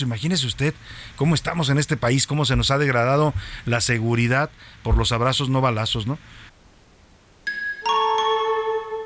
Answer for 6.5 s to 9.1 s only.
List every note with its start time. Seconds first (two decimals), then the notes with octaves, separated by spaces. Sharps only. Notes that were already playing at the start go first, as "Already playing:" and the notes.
7.47 G#6
7.86 A4 A#5 C#6
8.18 C#6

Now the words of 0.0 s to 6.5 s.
Imagínese usted cómo estamos en este país, cómo se nos ha degradado la seguridad por los abrazos no balazos, ¿no?